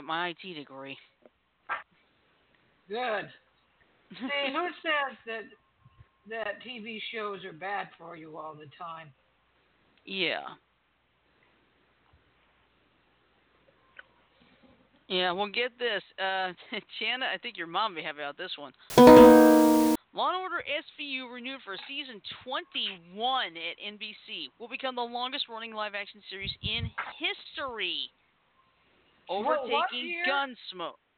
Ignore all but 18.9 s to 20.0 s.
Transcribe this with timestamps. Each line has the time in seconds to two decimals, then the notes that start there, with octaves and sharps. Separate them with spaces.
18.98 B3
19.07 D#4
19.16 A#3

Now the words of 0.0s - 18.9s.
my IT degree. Good. See, who says that that TV shows are bad for you all the time? yeah. Yeah, well, get this. Uh, Jana, I think your mom may have out this one.